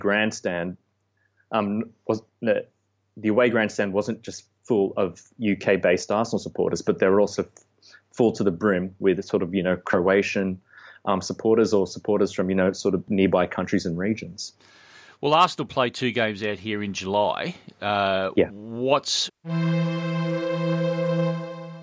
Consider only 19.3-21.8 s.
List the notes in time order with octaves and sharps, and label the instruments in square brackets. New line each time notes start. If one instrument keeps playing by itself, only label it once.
[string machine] E3 C5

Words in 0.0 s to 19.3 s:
grandstand um, was the, the away grandstand wasn't just full of UK based Arsenal supporters, but they were also full to the brim with sort of you know Croatian um, supporters or supporters from you know sort of nearby countries and regions. Well, Arsenal play two games out here in July. Uh, Yeah. What's